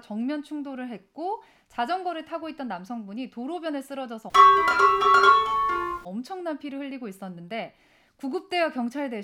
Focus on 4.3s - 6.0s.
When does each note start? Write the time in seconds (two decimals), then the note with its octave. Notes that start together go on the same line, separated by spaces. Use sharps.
4.34 G4 C#6 E6
4.57 E4
4.68 F6
4.78 G4 C#6 E6
5.00 G4 C#6 E6
5.14 F6
5.23 A4 C#6 E6
5.46 A4
5.69 F4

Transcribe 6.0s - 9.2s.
엄청난 피를 흘리고 있었는데 구급대와 경찰대에